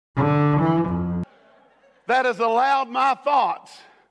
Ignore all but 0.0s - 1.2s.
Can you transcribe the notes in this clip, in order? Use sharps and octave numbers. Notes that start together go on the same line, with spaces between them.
D3
E3
F2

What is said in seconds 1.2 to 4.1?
that has allowed my thoughts